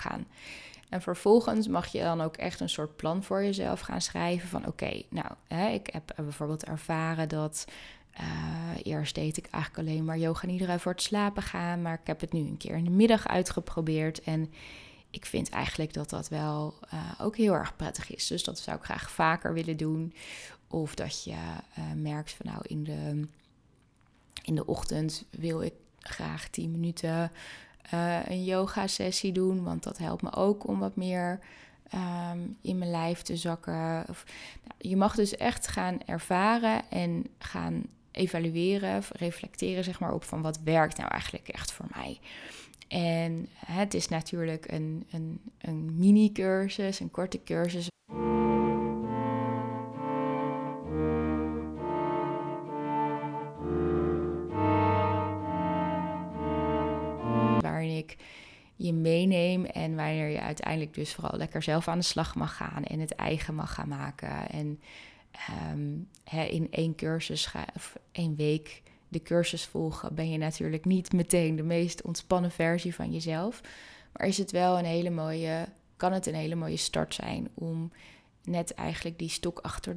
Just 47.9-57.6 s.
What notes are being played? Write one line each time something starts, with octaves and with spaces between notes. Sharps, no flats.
D2 D3 F3 A#3 D4
A#2 A3 C4
D3 A3 C4
D#2 D#3 A#3
D3 F3 A3 D#4
D3 A3 D4
D#2 D3 F3
G2 D#3 A3 D#4
F2 D3 A3 D#4
D#2 D3 A3 D#4
A#2 A3 D4 F4